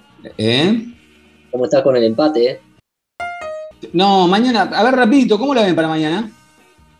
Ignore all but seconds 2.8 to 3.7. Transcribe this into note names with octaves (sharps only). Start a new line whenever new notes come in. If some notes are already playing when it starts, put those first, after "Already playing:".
F5
D#5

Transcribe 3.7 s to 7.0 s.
No, mañana, a ver rapidito, ¿cómo la ven para mañana?